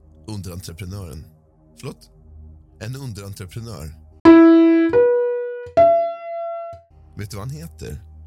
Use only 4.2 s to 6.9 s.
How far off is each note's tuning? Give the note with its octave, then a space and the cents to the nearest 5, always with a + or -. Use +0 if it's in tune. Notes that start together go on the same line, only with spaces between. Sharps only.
E4 +0
B4 -30
E5 +40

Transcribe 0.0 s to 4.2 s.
Underentreprenören. Förlåt? En underentreprenör.